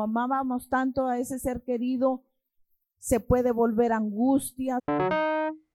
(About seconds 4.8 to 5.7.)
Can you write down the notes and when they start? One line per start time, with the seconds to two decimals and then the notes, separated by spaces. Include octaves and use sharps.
4.88 D3
4.99 F#3
5.11 D#4